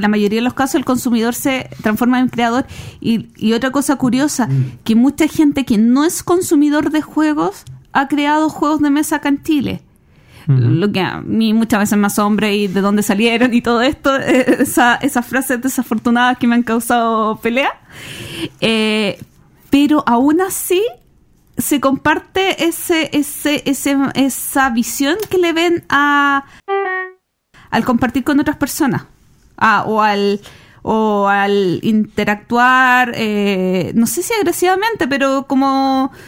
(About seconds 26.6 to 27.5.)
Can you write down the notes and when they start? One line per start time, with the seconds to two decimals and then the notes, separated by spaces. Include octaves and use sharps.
26.69 G4
26.84 F#4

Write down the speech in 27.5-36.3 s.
al compartir con otras personas Ah, o al o al interactuar eh, no sé si agresivamente pero como